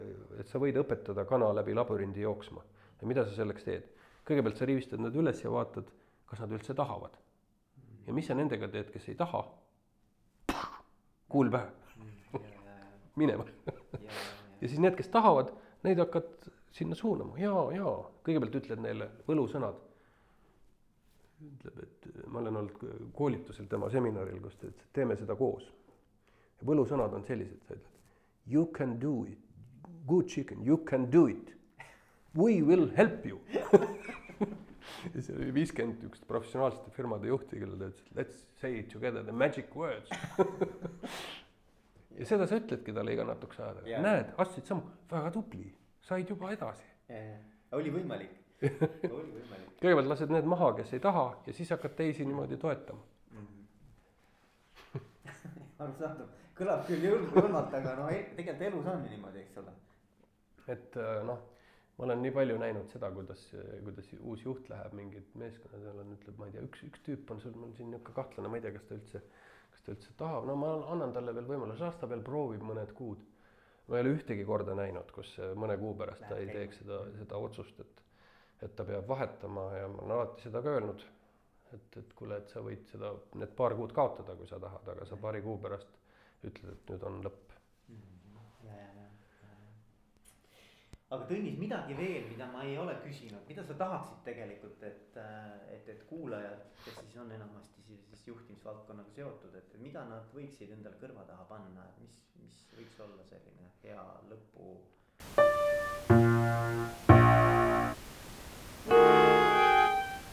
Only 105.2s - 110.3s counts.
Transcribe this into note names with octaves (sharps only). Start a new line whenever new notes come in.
D5
A#2
A#1
D#3 A3 F4 F#4 G#4 A#4
G5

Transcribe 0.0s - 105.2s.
et sa võid õpetada kana läbi labürindi jooksma ja mida sa selleks teed. kõigepealt sa rivistad nad üles ja vaatad, kas nad üldse tahavad. ja mis sa nendega teed, kes ei taha? kuul pähe minema ja siis need, kes tahavad, neid hakkad sinna suunama ja, ja kõigepealt ütled neile võlusõnad ütleb, et ma olen olnud koolitusel tema seminaril, kus ta ütles, et teeme seda koos. võlusõnad on sellised, sa ütled you can do it, good chicken, you can do it. We will help you ja seal oli viiskümmend üks professionaalsete firmade juhti, kellele ta ütles, let's say it together the magic words ja seda sa ütledki talle iga natukese aja tagant, näed, astusid sammu, väga tubli, said juba edasi. oli võimalik oli võimalik. kõigepealt lased need maha, kes ei taha ja siis hakkad teisi niimoodi toetama mm. -hmm. Arusaadav, kõlab küll julmalt, aga no tegelikult elus on niimoodi, eks ole. et noh ma olen nii palju näinud seda, kuidas, kuidas uus juht läheb mingid meeskonnad, seal on, ütleb, ma ei tea, üks, üks tüüp on sul, mul siin niisugune kahtlane, ma ei tea, kas ta üldse, kas ta üldse tahab, no ma annan talle veel võimaluse, las ta veel proovib mõned kuud. ma ei ole ühtegi korda näinud, kus mõne kuu pärast ta ei teeks seda, seda otsust, et, et ta peab vahetama ja ma olen alati seda ka öelnud. Et, et kuule, et sa võid seda, need paar kuud kaotada, kui sa tahad, aga sa paari kuu pärast ütled, et nüüd on lõpp mm. -hmm. ja, ja, ja aga Tõnis, midagi veel, mida ma ei ole küsinud, mida sa tahaksid tegelikult, et, et, et kuulajad, kes siis on enamasti siis, siis juhtimisvaldkonnaga seotud, et mida nad võiksid endale kõrva taha panna, et mis, mis võiks olla selline hea lõpu,